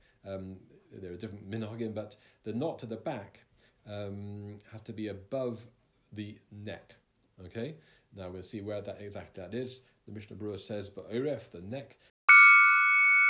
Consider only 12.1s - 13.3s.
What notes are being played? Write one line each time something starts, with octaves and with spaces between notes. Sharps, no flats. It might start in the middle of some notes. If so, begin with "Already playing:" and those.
D6 F6 F#6 C#7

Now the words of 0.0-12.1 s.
um, there are different minhagim but the knot at the back um, has to be above the neck okay now we'll see where that exact that is the Mishnah Berurah says but oref the neck